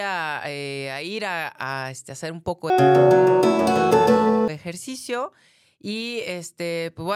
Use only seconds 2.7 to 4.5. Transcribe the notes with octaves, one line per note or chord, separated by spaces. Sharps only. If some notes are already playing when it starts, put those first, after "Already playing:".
Already playing: F#4
C#3
E2
F#3
E2
A3 E4
F#2
F#4
E3
F#2 A4
A3 B4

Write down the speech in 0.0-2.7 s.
a, eh, ir a, este, hacer un poco